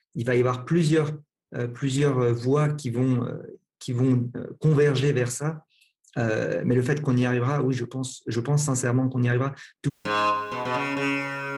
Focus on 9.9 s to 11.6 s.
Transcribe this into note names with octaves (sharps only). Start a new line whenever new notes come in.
G#2
B2
B2
C#3
C#3